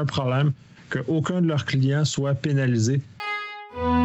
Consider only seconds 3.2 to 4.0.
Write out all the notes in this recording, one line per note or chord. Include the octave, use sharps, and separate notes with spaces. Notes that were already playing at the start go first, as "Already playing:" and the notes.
Already playing: G#4
E2 B3 B4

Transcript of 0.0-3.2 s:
problème, qu'aucun de leurs clients soit pénalisé